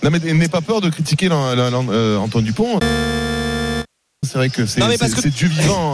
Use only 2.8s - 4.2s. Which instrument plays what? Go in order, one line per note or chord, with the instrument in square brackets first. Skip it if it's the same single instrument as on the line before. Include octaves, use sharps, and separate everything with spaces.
[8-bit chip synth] D2 A#3 A6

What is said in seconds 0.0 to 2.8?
Non mais n'aie pas peur de critiquer euh, Antoine Dupont.